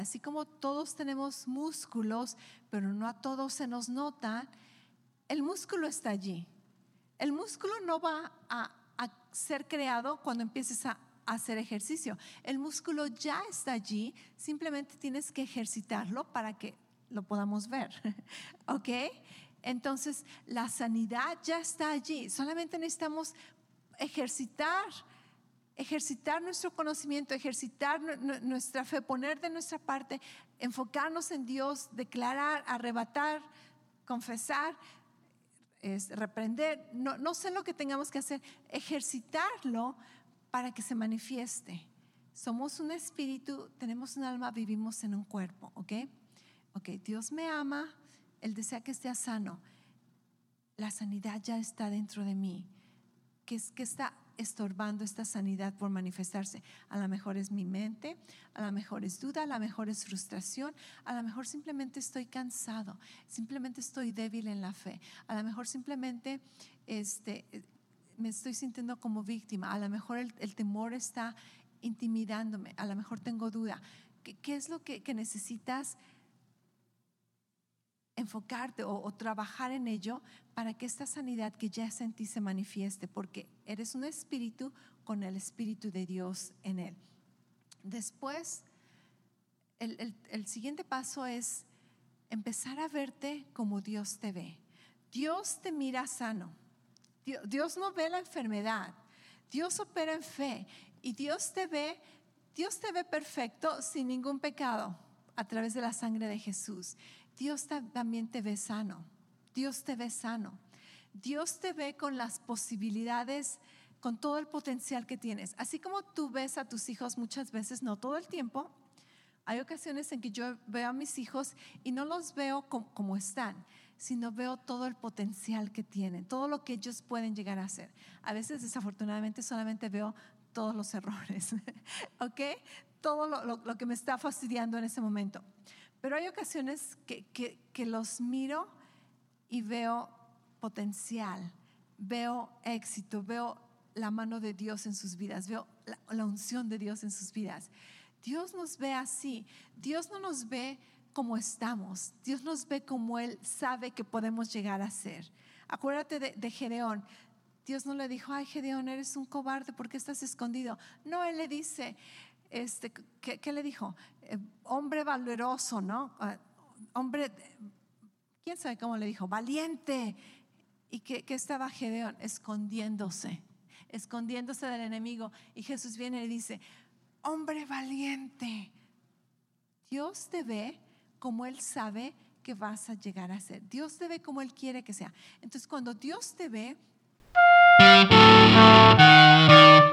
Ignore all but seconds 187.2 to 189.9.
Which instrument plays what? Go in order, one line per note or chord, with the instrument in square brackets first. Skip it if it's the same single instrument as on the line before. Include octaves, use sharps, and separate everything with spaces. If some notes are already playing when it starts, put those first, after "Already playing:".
[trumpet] F5
[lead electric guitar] G3
[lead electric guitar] A2 F#3 [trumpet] A4
[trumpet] A3
[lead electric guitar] D#3 [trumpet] F#5
[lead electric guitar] D#3 [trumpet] D5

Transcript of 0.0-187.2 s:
Así como todos tenemos músculos, pero no a todos se nos nota, el músculo está allí. El músculo no va a, ser creado cuando empieces a hacer ejercicio. El músculo ya está allí, simplemente tienes que ejercitarlo para que lo podamos ver. ¿Ok? Entonces, la sanidad ya está allí. Solamente necesitamos ejercitar, ejercitar nuestro conocimiento, ejercitar nuestra fe, poner de nuestra parte, enfocarnos en Dios, declarar, arrebatar, confesar, reprender. No, no sé lo que tengamos que hacer, ejercitarlo para que se manifieste. Somos un espíritu, tenemos un alma, vivimos en un cuerpo, ¿ok? ok, Dios me ama, Él desea que esté sano. La sanidad ya está dentro de mí. ¿Qué, es, que está estorbando esta sanidad por manifestarse? A lo mejor es mi mente, a lo mejor es duda, a lo mejor es frustración, a lo mejor simplemente estoy cansado, simplemente estoy débil en la fe, a lo mejor simplemente este, me estoy sintiendo como víctima, a lo mejor el, temor está intimidándome, a lo mejor tengo duda. ¿Qué, es lo que, que necesitas? Enfocarte o, trabajar en ello para que esta sanidad que ya es en ti se manifieste, porque eres un espíritu con el Espíritu de Dios en él. Después, el, el siguiente paso es empezar a verte como Dios te ve. Dios te mira sano. Dios no ve la enfermedad. Dios opera en fe y Dios te ve, Dios te ve perfecto sin ningún pecado a través de la sangre de Jesús. Dios también te ve sano. Dios te ve sano. Dios te ve con las posibilidades, con todo el potencial que tienes. Así como tú ves a tus hijos muchas veces, no todo el tiempo, hay ocasiones en que yo veo a mis hijos y no los veo como, están, sino veo todo el potencial que tienen, todo lo que ellos pueden llegar a hacer. A veces, desafortunadamente, solamente veo todos los errores, ¿ok? Todo lo que me está fastidiando en ese momento. Pero hay ocasiones que, los miro y veo potencial, veo éxito, veo la mano de Dios en sus vidas, veo la, unción de Dios en sus vidas. Dios nos ve así. Dios no nos ve como estamos. Dios nos ve como Él sabe que podemos llegar a ser. Acuérdate de, Gedeón. Dios no le dijo, ay Gedeón, eres un cobarde, ¿por qué estás escondido? No, Él le dice, este, ¿qué, le dijo? Eh, hombre valeroso, ¿no? Ah, hombre, ¿quién sabe cómo le dijo? Valiente. ¿Y qué estaba Gedeón? Escondiéndose, escondiéndose del enemigo. Y Jesús viene y dice, hombre valiente. Dios te ve como Él sabe que vas a llegar a ser. Dios te ve como Él quiere que sea. Entonces, cuando Dios te ve,